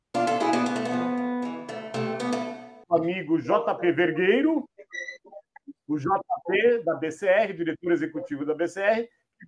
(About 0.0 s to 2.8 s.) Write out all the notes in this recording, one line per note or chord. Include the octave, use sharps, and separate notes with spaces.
E2 D4 F4
F4 A4
B2 G#3 E4 G#4
B3 D4
G#2 B3
A3
B3
F3 G#3
F2
E3 G#3
D2 A3
C3 E3 A3
E2 B3
A3